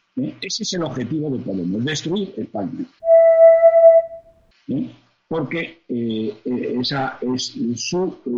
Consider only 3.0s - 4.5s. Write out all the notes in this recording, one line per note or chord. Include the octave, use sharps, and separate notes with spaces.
E5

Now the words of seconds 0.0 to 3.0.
¿eh? Ese es el objetivo de Podemos, destruir España.